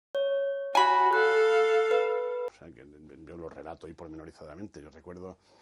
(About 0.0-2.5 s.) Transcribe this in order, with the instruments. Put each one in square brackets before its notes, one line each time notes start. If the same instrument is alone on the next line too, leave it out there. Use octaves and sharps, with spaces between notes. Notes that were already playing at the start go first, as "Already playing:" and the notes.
[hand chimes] C#5
[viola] F#4 [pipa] G#5 B5
[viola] A4 F5 [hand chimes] F#6
[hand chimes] B4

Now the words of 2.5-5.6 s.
O sea, que yo lo relato ahí pormenorizadamente. Yo recuerdo